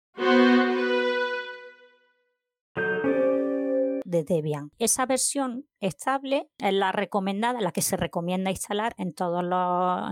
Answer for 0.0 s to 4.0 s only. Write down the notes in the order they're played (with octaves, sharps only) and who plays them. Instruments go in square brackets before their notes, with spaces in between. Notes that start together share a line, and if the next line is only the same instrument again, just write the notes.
[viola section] B3 F#4 C5
B4
[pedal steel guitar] F#3 D#4 G6 [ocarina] A4
[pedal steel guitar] C#4 G4 D5 [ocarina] C5